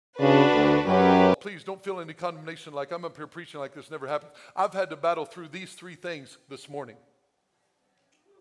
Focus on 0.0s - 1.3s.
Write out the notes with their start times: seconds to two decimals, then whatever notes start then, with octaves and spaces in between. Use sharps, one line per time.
0.20 C#3 D4 F#4 B4
0.53 D2 D3
0.86 F#2 F#3 C#4 G4 B4